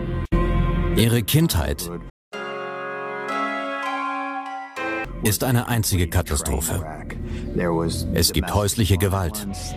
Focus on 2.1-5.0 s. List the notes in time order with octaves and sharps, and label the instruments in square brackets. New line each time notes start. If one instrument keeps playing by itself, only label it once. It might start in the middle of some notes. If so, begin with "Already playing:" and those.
[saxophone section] C#3 F#3 G#3 [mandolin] F5
[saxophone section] C#4 [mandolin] E5 F5
[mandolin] G5 C6
B5
[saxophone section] E2 A2 C5 [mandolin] C4